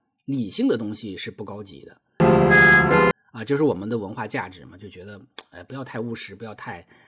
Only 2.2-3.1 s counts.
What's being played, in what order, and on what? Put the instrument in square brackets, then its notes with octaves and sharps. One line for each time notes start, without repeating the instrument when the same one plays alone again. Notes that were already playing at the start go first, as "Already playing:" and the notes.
Already playing: [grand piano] E1 D2 C3 F3
[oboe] G#4
[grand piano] C3 F3 G#3 B3 [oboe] F4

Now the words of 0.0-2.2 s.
理性的东西是不高级的，